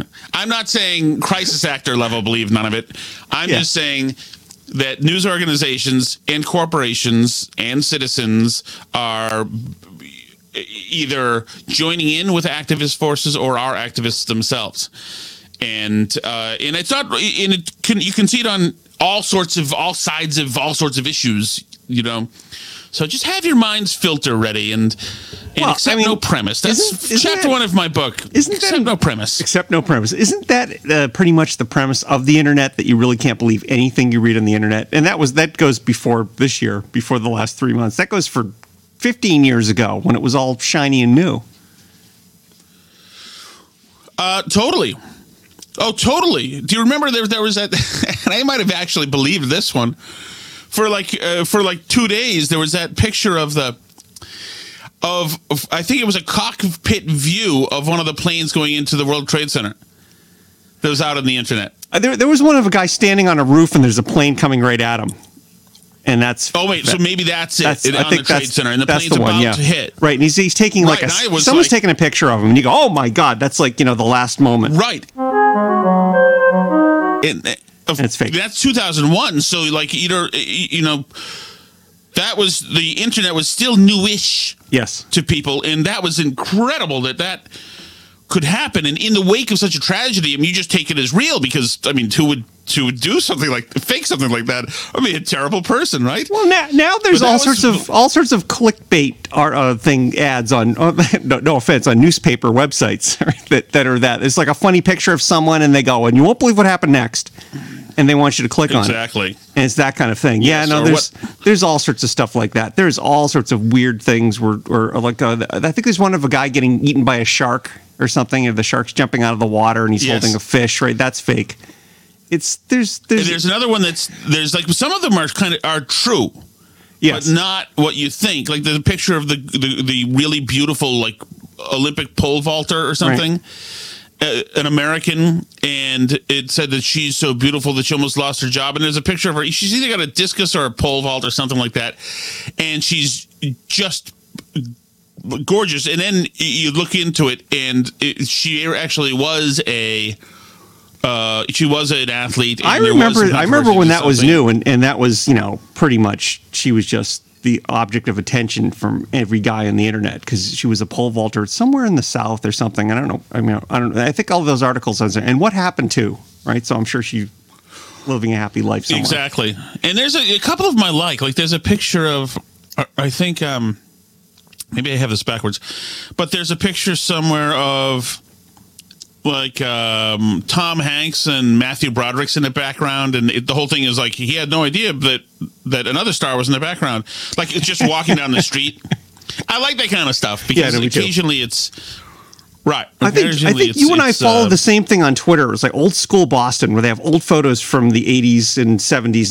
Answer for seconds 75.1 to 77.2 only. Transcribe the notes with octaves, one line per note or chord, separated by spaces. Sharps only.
C4
G#4
G#3
F#4
F#3
C5
C5
F#3
D#4
F#4